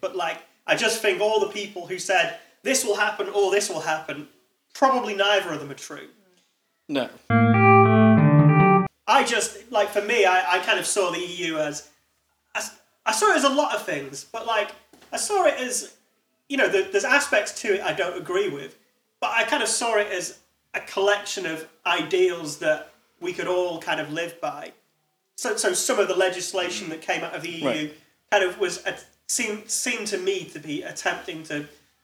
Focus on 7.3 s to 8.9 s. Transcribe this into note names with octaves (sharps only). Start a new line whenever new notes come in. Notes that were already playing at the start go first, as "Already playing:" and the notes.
Already playing: A2 A#3
G4
A3
D3 D#3
D#3
G4
F#3